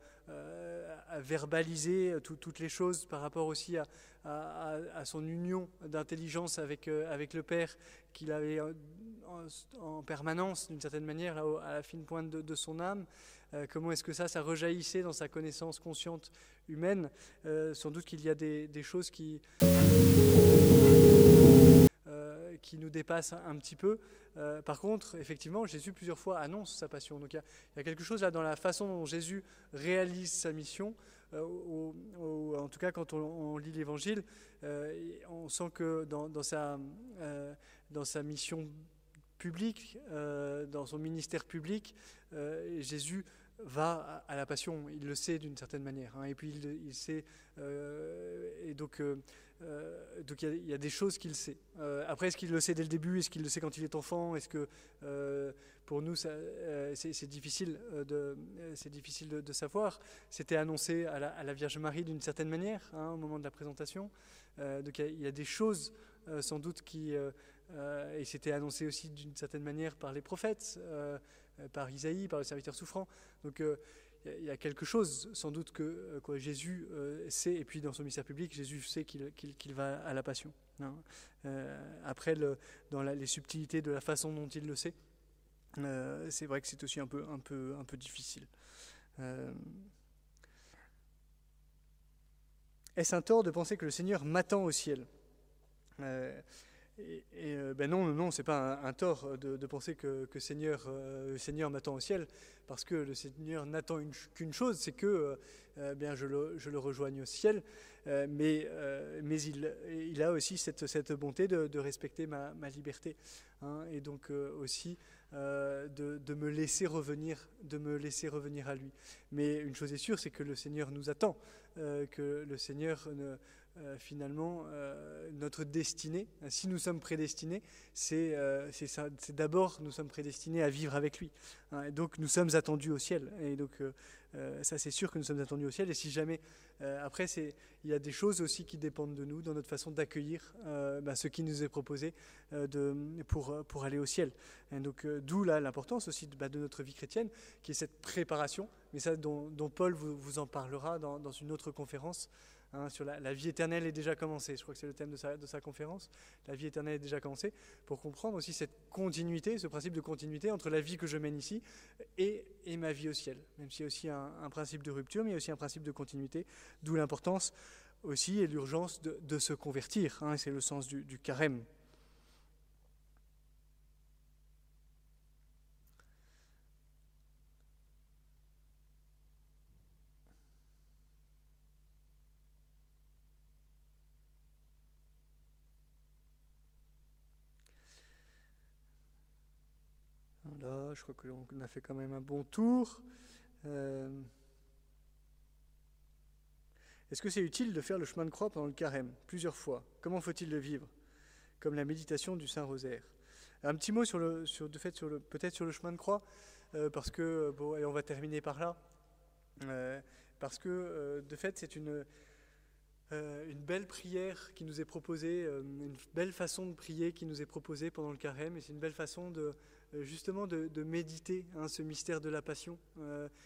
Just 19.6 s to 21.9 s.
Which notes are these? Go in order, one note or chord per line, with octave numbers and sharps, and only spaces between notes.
F2 C#5
G1
A#4
C3
G1 G#4
A#4
F2 G#4
G1 A#4
G#4
C3 A#4
G#4
E2 A#4
G3 G#4
A#4
E2 G#4
A#4
C3 G#4
A#4
E2 G#4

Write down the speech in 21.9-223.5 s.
euh, qui nous dépassent un, petit peu. par contre, effectivement, Jésus plusieurs fois annonce sa passion. Donc il y, a, quelque chose là dans la façon dont Jésus réalise sa mission. Ou, en tout cas, quand on, lit l'Évangile, on sent que dans, dans sa, mission public, euh, dans son ministère public, euh, Jésus va à la passion, il le sait d'une certaine manière. Hein, et puis il, sait, euh, et donc euh, euh il y, a des choses qu'il sait. Après, est-ce qu'il le sait dès le début? Est-ce qu'il le sait quand il est enfant? Est-ce que pour nous, c'est difficile de, savoir. C'était annoncé à la, Vierge Marie d'une certaine manière hein, au moment de la présentation. donc il y, y, a des choses sans doute qui et c'était annoncé aussi d'une certaine manière par les prophètes, par Isaïe, par le serviteur souffrant. Donc il euh, y, a quelque chose sans doute que quoi, Jésus sait, et puis dans son ministère public, Jésus sait qu'il qu qu va à la passion. Hein. après, dans les subtilités de la façon dont il le sait, c'est vrai que c'est aussi un peu difficile. Est-ce un tort de penser que le Seigneur m'attend au ciel? Et, et euh, ben non, non, c'est pas un, tort de, penser que, Seigneur, euh, le Seigneur m'attend au ciel, parce que le Seigneur n'attend qu'une chose, c'est que euh, bien je le, rejoigne au ciel, mais, mais il, a aussi cette, bonté de, respecter ma, ma liberté, hein, et donc aussi de, de, me laisser revenir, de me laisser revenir à lui. Mais une chose est sûre, c'est que le Seigneur nous attend, que le Seigneur ne euh, finalement euh, notre destinée. Si nous sommes prédestinés, c'est euh, d'abord nous sommes prédestinés à vivre avec lui. Hein, donc nous sommes attendus au ciel. Et donc ça c'est sûr que nous sommes attendus au ciel. Et si jamais, après, il y a des choses aussi qui dépendent de nous, dans notre façon d'accueillir bah, ce qui nous est proposé pour, aller au ciel. Donc d'où l'importance aussi bah, de, notre vie chrétienne, qui est cette préparation, mais ça dont, Paul vous, en parlera dans, une autre conférence. Hein, sur la, vie éternelle est déjà commencée. Je crois que c'est le thème de sa, conférence. La vie éternelle est déjà commencée. Pour comprendre aussi cette continuité, ce principe de continuité entre la vie que je mène ici et, ma vie au ciel. Même s'il y a aussi un, principe de rupture, mais il y a aussi un principe de continuité. D'où l'importance aussi et l'urgence de, se convertir. Hein, c'est le sens du carême. Je crois qu'on a fait quand même un bon tour. Euh, est-ce que c'est utile de faire le chemin de croix pendant le carême, plusieurs fois? Comment faut-il le vivre? Comme la méditation du Saint-Rosaire. Un petit mot sur le, peut-être sur le chemin de croix, euh, parce que, et on va terminer par là, euh, parce que, de fait, c'est une, une belle prière qui nous est proposée, une belle façon de prier qui nous est proposée pendant le carême, et c'est une belle façon de, justement de, méditer hein, ce mystère de la passion, euh,